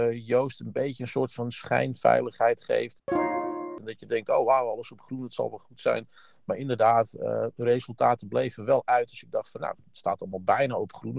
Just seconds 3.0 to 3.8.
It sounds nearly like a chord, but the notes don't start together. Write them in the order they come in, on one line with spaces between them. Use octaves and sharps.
C#5 F4 D#4